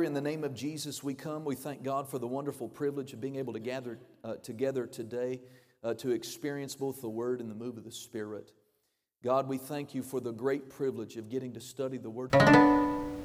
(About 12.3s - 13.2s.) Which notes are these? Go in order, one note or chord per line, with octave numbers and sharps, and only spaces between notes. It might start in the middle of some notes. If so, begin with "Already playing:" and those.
C#3
G#3
D4
B3